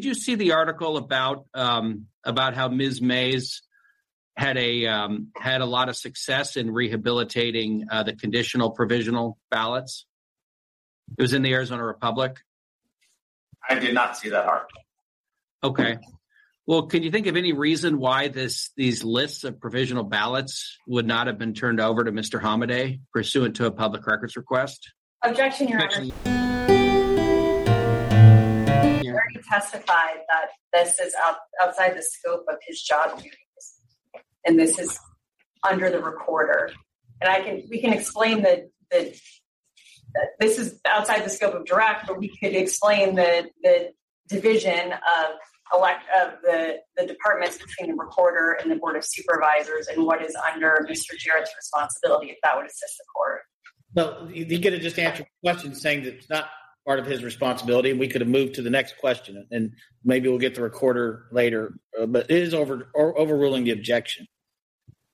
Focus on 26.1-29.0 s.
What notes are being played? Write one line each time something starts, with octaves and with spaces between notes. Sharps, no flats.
B3
G4
E4
A#2
A2
C#3
D4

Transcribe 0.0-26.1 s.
you see the article about um, about how Ms. Mayes had a um, had a lot of success in rehabilitating uh, the conditional provisional ballots? It was in the Arizona Republic. I did not see that article. Okay. Well, can you think of any reason why this these lists of provisional ballots would not have been turned over to Mr. Hamadeh pursuant to a public records request? Objection, Your Honor. Objection,